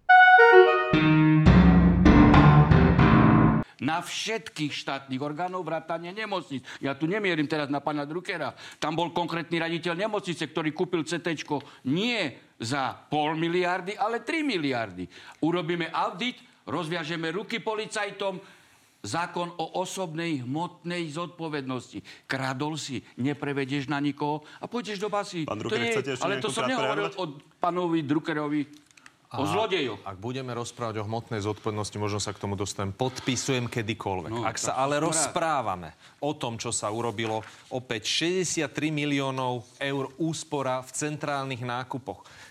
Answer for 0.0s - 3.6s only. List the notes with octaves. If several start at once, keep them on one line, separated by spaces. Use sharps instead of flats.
F#5
F#5
A#4
F#4
D#5
D#3
C2 F#2 F3
D1 B1 A3 D4
D2 D3 D#3
A#1 E2 G2 C3
A1 C3 D#3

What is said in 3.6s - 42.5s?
na všetkých štátnych orgánov vrátane nemocnic. Ja tu nemierim teraz na pána Druckera. Tam bol konkrétny raditeľ nemocnice, ktorý kúpil CT nie za pol miliardy, ale 3 miliardy. Urobíme audit, rozviažeme ruky policajtom, zákon o osobnej hmotnej zodpovednosti. Kradol si, neprevedieš na nikoho a pôjdeš do basy. Pán Drucker, to je, ale to som nehovoril o pánovi Druckerovi. O zlodejoch. Ak budeme rozprávať o hmotnej zodpovednosti, možno sa k tomu dostanem. Podpisujem kedykoľvek. No, ak sa ale rozprávame o tom, čo sa urobilo, opäť 63 miliónov eur úspora v centrálnych nákupoch.